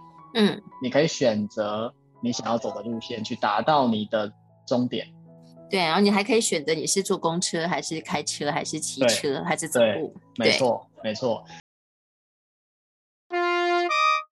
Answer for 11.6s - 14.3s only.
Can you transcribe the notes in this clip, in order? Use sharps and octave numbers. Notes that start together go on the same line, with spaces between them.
F4
D#5 D6 D#6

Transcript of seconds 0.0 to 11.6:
嗯，你可以选择你想要走的路线去达到你的终点，对，然后你还可以选择你是坐公车还是开车还是骑车还是走路，没错没错，